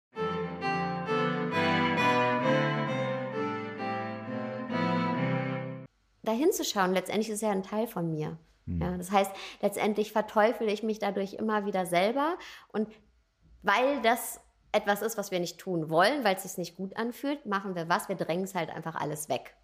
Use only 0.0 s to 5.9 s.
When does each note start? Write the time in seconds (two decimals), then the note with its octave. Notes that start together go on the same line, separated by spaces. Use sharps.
0.15 F2 E3 G3 C4 A4
0.60 F2 D3 F3 C4 G4
1.06 D3 F3 B3 D4 A4
1.51 G2 E3 G3 B3 E4 B4
1.96 B2 B3 D4 B4
2.41 D3 A3 C4 E4 C5
2.87 C3 G3 B3 C5
3.32 A2 G3 D4 A4
3.77 A2 G3 C4 E4 G4
4.23 B2 A3 C4
4.68 A2 F3 B3 E4
5.14 C3 E3 G3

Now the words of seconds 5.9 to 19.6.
da hinzuschauen. Letztendlich ist es ja ein Teil von mir. Mhm. Ja, das heißt, letztendlich verteufel ich mich dadurch immer wieder selber und weil das etwas ist, was wir nicht tun wollen, weil es sich nicht gut anfühlt, machen wir was? Wir drängen es halt einfach alles weg.